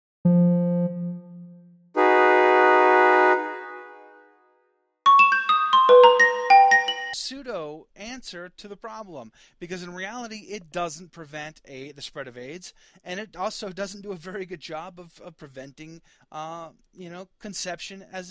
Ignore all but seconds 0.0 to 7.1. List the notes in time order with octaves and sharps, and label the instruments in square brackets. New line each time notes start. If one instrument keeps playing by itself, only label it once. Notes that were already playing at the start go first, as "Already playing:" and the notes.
[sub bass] F3
[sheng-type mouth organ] D#4 F#4 G#4 B4
[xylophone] C#6
E7
G6
D#6
C6
B4
A#5
A#6
G5
A#6
F#7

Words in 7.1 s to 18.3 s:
pseudo answer to the problem because in reality it doesn't prevent a the spread of AIDS and it also doesn't do a very good job of, of preventing uh, you know conception as